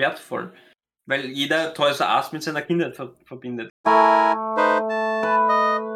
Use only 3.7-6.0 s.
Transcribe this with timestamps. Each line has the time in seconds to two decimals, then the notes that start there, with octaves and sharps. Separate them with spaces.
3.86 A3 E4 A#4 G#5
4.57 D#4 B4 C5
4.89 A5
5.23 B4
5.49 D#5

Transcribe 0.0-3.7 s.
wertvoll. Weil jeder Toys R Us mit seiner Kindheit ver verbindet.